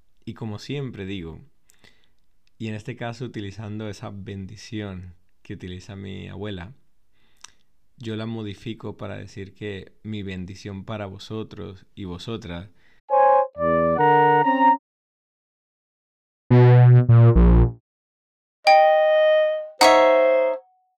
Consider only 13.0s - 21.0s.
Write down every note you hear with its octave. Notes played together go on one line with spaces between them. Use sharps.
C5 C#5 G#5
E2 D5
D3 A#4 F#5 A#5
C4 C#4 A#5
B2
A#2
A#1
D#5 G5
D#4 C5 C#5 E5 F#5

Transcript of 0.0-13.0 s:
y como siempre digo, y en este caso utilizando esa bendición que utiliza mi abuela, yo la modifico para decir que mi bendición para vosotros y vosotras